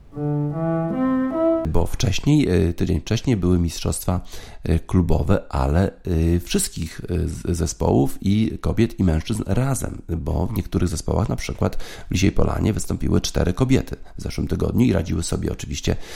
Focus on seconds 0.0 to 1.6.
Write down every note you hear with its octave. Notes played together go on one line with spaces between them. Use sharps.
D3
E3
C4
E4